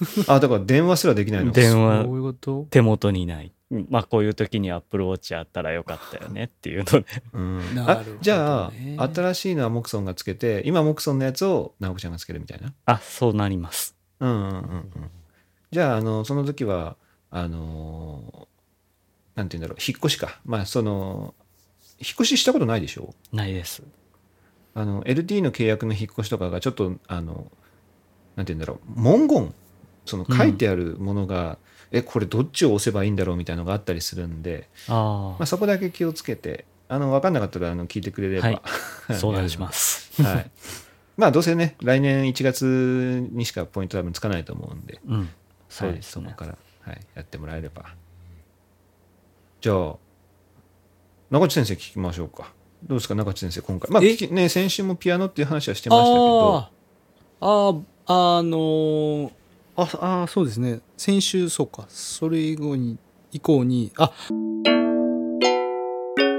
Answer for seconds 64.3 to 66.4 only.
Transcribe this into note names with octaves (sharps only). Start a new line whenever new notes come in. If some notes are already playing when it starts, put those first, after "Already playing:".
Already playing: A3 E4
B3 E4 A4 D5
F#4 B4 F#5 A5
C#4 G#4 C#5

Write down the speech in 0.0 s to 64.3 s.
あ、だから電話すらできないの。電話そういうこと？手元にない。まあこういう時にアップルウォッチあったらよかったよねっていうのでうんあなるほどねじゃあ、新しいのはモクソンがつけて、今モクソンのやつを直子ちゃんがつけるみたいな？あそうなりますうんうんうんうん。じゃあ、あの、その時は、あのーなんて言うんだろう、引っ越しか。まあ、その、引っ越ししたことないでしょ？ないです。あの、LT の契約の引っ越しとかがちょっと、あの、なんて言うんだろう、文言、その書いてあるものが、え、これどっちを押せばいいんだろうみたいなのがあったりするんで、あまあ、そこだけ気をつけて、あの、わかんなかったら、あの、聞いてくれれば。はい。あ相談します。す。はい。まあ、どうせね、来年1月にしかポイント多分つかないと思うんで、うん。そうはい、ですね、そこから、はい、やってもらえれば。じゃあ、中地先生聞きましょうか。どうですか、中地先生、今回。まあ、ね、先週もピアノっていう話はしてましたけど、ああ、ああのーあ、あーそうですね。先週、そうか。それ以後に、以降に、あ、